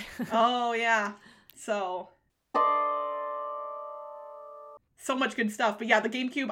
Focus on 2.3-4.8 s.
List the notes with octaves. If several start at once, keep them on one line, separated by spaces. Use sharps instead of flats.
A4 D5 D#5 C6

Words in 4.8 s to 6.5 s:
so much good stuff. But yeah, the GameCube.